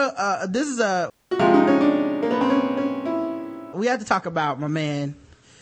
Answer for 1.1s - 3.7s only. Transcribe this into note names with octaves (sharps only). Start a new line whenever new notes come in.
F#4
C3 F3 G#3 F4
D#4
C#4
D4
A#3
B3
C4
C#4
C#4
E4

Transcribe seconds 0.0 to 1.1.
Uh, this is a.